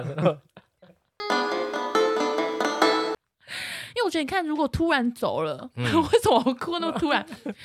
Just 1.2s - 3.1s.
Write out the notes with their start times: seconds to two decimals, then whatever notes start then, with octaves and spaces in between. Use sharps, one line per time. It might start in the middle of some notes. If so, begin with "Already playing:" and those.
Already playing: G#4
1.30 B3 D4
1.52 F3
1.73 B3 D4
1.95 F3 A4
2.16 B3 D4
2.38 E3
2.60 B3
2.65 D4
2.82 E3 A4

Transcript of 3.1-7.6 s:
因为我觉得你看，如果突然走了， 为什么我哭那么突然？